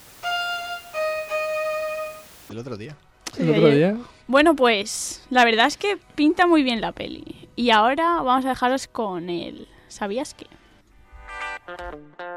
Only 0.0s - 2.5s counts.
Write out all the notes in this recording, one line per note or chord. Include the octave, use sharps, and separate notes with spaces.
F5
D#5
D#5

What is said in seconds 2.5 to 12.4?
El otro día. El otro día. Bueno, pues la verdad es que pinta muy bien la peli. Y ahora vamos a dejaros con el ¿Sabías qué?